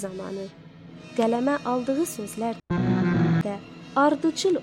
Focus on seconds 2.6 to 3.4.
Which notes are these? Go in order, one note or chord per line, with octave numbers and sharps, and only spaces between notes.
F3
B2 F#3
F#3
F3
A#2 E3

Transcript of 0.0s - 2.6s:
zamanı qələmə aldığı sözlər